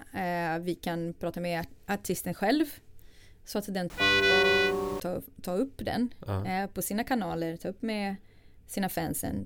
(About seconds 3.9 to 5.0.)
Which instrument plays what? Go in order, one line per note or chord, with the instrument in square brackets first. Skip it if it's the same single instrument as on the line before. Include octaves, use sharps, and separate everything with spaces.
[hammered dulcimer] G2 [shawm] B4
[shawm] B4
[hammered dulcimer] F#3
[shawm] B4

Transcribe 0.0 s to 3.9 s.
eh, vi kan prata med artisten själv så att den